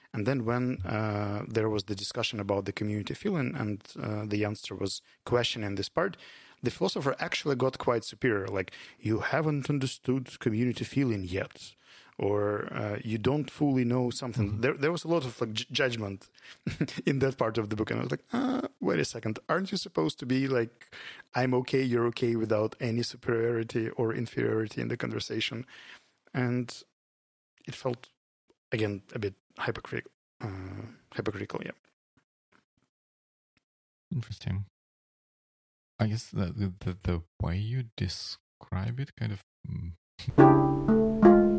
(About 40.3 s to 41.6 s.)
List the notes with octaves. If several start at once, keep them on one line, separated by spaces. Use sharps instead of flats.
C#3 D4 E4 G4 G#4
A3
G#3 F4